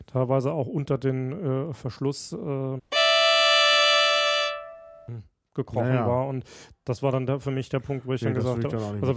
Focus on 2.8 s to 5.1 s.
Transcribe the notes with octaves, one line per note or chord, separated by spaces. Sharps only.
D5 E5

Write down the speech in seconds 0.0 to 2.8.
teilweise auch unter den äh, Verschluss